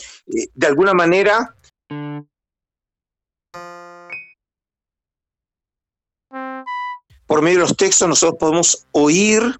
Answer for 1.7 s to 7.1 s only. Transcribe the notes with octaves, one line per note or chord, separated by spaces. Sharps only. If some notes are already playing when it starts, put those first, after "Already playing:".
D3
F3
C#7 D#7
C4
B5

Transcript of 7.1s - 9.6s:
por medio de los textos nosotros podemos oír